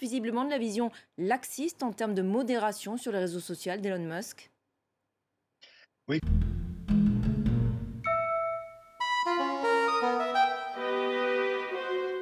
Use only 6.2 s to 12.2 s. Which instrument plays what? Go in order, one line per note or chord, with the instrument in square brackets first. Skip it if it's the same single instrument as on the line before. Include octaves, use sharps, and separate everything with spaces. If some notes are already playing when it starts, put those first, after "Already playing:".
[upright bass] E1 D#2
F2
E3 G#3
A#1
C#3 A3
F#1 A#2
[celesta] E5 E6 C#7
[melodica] B5
F4
C#4
A#4
D#6
B3
E5
G5
[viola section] B3 G4 B4 D#5
F#4 C5